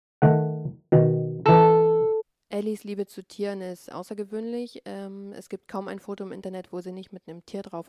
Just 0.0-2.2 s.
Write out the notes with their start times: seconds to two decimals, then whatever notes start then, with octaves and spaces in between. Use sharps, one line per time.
0.22 D#3 A3 F#5
0.92 B2 D#3
1.46 E3 A4 A#5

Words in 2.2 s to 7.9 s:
Ellies Liebe zu Tieren ist außergewöhnlich. Ähm, es gibt kaum ein Foto im Internet, wo sie nicht mit einem Tier drauf